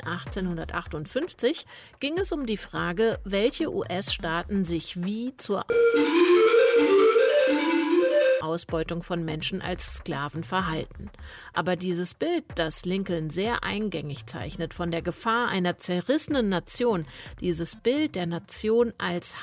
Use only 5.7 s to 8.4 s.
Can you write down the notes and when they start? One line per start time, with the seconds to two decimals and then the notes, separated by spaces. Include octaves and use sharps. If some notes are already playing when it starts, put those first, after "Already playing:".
Already playing: A#4
5.95 D4
6.04 E4
6.15 F4
6.25 F4
6.35 A4
6.46 A#4
6.56 C5
6.66 A#4
6.77 D4
6.87 G4
6.98 A4
7.08 A#4
7.17 C5
7.28 D5
7.37 C5
7.48 D4
7.58 E4
7.69 D4
7.79 E4
7.89 F4
8.00 C5
8.09 D5
8.20 C5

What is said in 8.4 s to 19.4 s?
Ausbeutung von Menschen als Sklaven verhalten. Aber dieses Bild, das Lincoln sehr eingängig zeichnet von der Gefahr einer zerrissenen Nation, dieses Bild der Nation als